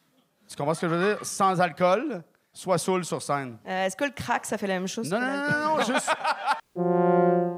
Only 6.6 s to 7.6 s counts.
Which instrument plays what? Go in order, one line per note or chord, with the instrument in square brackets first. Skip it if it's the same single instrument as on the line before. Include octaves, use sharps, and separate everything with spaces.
[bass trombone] F3 [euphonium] F#3